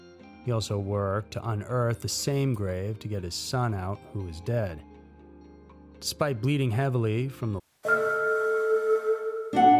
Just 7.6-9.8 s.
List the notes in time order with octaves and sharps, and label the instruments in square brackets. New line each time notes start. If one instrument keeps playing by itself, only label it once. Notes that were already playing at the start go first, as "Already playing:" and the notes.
[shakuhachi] A4 [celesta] D#5 F6
[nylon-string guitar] D4 F#4 F#5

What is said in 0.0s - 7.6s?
He also worked to unearth the same grave to get his son out, who was dead. Despite bleeding heavily from the